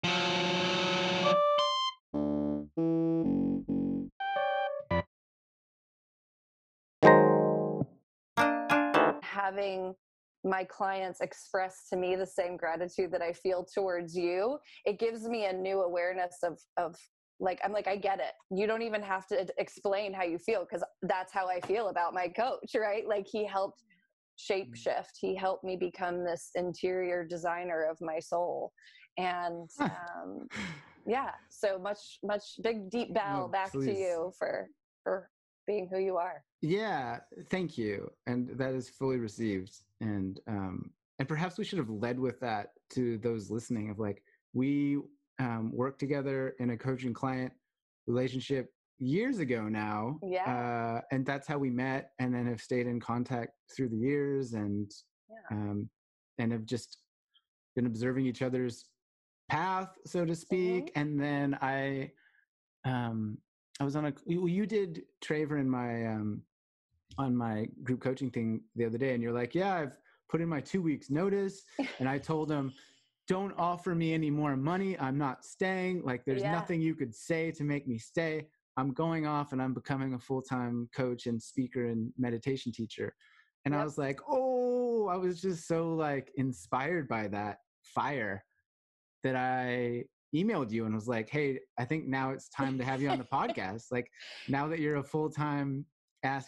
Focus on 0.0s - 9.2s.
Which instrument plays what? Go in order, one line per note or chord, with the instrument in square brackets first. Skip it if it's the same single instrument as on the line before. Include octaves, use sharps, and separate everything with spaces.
[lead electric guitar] F3 F#3
[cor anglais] D5
[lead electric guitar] C6
[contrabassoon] D2
E3
F#1
F#1
[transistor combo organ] G5
[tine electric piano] C#5 D5
[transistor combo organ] F2 D5 B5
[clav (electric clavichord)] D#3 F#3 G#3 C5 A#5
[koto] A#3 D4 D#5
[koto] D4 F4 [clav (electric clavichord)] G#5
[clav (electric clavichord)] D2 D#3 E3 [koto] A5